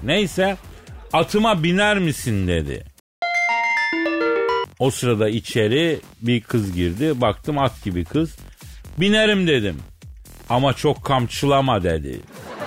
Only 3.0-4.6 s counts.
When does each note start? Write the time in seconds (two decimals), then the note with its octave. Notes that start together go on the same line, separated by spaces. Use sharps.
3.22 F5
3.34 C7
3.49 A#5
3.64 C7
3.77 A6
3.93 E4
4.06 D5
4.21 A#4
4.36 G4
4.49 B5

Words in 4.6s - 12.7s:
O sırada içeri bir kız girdi. Baktım at gibi kız. Binerim dedim. Ama çok kamçılama dedi.